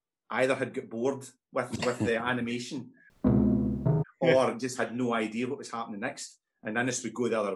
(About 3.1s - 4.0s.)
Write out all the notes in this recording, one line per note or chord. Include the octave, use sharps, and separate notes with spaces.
C#2 B2 G#3 B3
C3 D#3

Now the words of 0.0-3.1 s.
either had got bored with with the animation